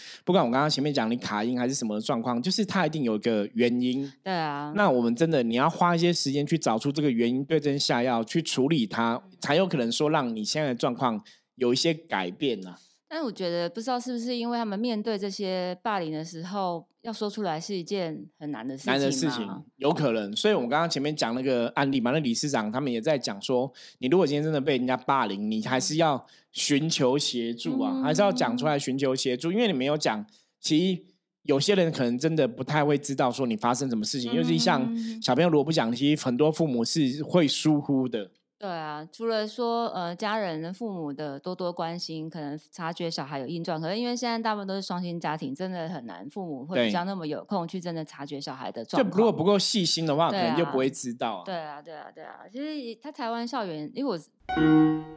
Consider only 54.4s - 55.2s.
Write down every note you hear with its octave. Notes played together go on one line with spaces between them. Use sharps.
F#5
D#3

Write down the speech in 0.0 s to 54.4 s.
不管我刚刚前面讲你卡音还是什么状况，就是它一定有一个原因。对啊，那我们真的你要花一些时间去找出这个原因，对症下药去处理它，才有可能说让你现在的状况有一些改变呢。但我觉得不知道是不是因为他们面对这些霸凌的时候，要说出来是一件很难的事情。难的事情有可能，所以我们刚刚前面讲那个案例嘛，那理事长他们也在讲说，你如果今天真的被人家霸凌，你还是要寻求协助啊，还是要讲出来寻求协助，因为你没有讲，其实有些人可能真的不太会知道说你发生什么事情，尤其像小朋友如果不讲，其实很多父母是会疏忽的。对啊，除了说呃家人、父母的多多关心，可能察觉小孩有硬状，可能因为现在大部分都是双薪家庭，真的很难，父母会比较那么有空去真的察觉小孩的状况。就如果不够细心的话，可能就不会知道。对啊，对啊，对啊。其实他台湾校园，因为我